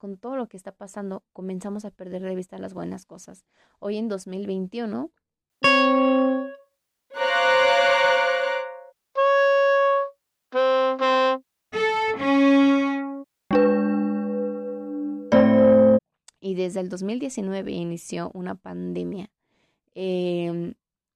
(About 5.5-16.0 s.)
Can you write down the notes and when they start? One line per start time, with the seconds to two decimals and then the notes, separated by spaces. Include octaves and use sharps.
5.64 C4 C#5
7.19 C5 C#5 F5 A#5 D6 F#6
9.18 C#5
10.55 C4
11.01 C4
11.74 A4
12.18 C#4
13.51 G#3 D4 B4
15.32 A2 C4 D5